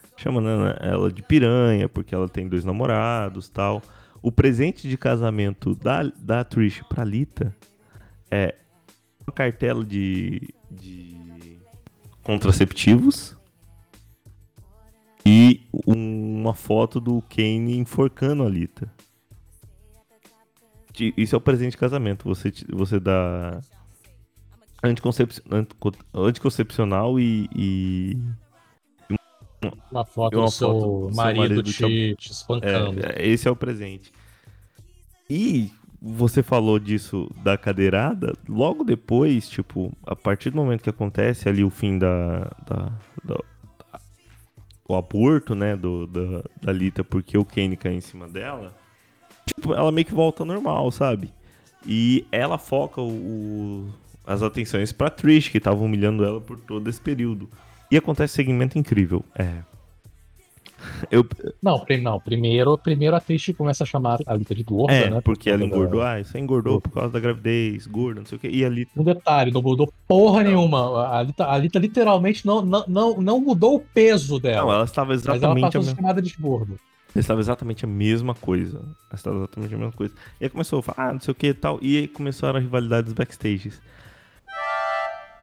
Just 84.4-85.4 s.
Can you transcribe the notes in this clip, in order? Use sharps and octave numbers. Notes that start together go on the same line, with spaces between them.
D5 E5 F5 G5 A5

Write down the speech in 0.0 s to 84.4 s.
chamando ela de piranha, porque ela tem dois namorados tal. O presente de casamento da, da Trish pra Lita é uma cartela de, de contraceptivos e uma foto do Kane enforcando a Lita. Isso é o presente de casamento. Você, você dá anticoncep, anticoncepcional e, e uma foto uma do seu, foto marido, marido te, te espancando. É, esse é o presente. E você falou disso da cadeirada, logo depois, tipo, a partir do momento que acontece ali o fim da. da, da o aborto, né, do, da, da Lita, porque o Kane cai em cima dela, tipo, ela meio que volta ao normal, sabe? E ela foca o, o as atenções pra Trish, que tava humilhando ela por todo esse período. E acontece um segmento incrível. É. Eu... Não, não, primeiro, primeiro a Trish começa a chamar a Lita de gorda, é, né? Porque ela engordou, da... ah, isso engordou por causa da gravidez, gorda, não sei o quê. E a Lita... Um detalhe, não mudou porra não. nenhuma. A Lita, a Lita literalmente não, não, não, não mudou o peso dela. Não, ela estava exatamente. Mas ela passou a chamada de gordo. Estava exatamente a mesma coisa. Estava exatamente a mesma coisa. E aí começou a falar, ah, não sei o que e tal. E aí começaram as rivalidades backstages.